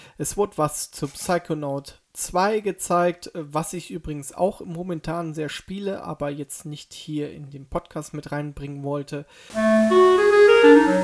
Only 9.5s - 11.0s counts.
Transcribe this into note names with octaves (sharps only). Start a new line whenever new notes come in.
A3
F#4
G#4
G#4
A#4
D4
D#4
F#3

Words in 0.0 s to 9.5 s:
Es wurde was zu Psychonaut 2 gezeigt, äh, was ich übrigens auch momentan sehr spiele, aber jetzt nicht hier in den Podcast mit reinbringen wollte,